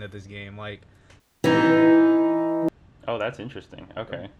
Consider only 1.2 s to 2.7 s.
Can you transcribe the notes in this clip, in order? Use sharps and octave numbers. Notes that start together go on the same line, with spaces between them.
E3 D#4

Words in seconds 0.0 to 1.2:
of this game. Like